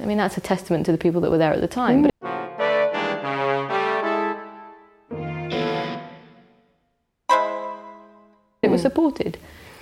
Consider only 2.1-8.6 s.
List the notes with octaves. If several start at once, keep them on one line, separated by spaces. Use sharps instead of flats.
A2 C#3 F3 A#3 F#4
D3 A3 B4 D5
D#3 E3 G3 G#3 A#3 D4
C#3
G3 A3
G#3 E4 A4
F2 D#3 A#3 F4
E3 F#3 A#3 B3 A4 C#5 F5
G#3 E4 C5 B5